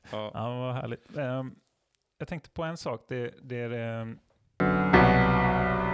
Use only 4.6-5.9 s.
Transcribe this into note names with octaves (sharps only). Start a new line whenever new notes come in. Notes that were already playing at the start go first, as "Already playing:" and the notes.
Already playing: F#2 D3 F#3 B3
C2 B2 F#3